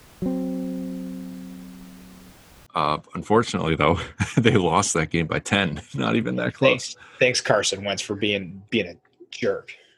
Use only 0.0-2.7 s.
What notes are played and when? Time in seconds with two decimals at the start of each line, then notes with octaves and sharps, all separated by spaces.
0.22 F#3 C4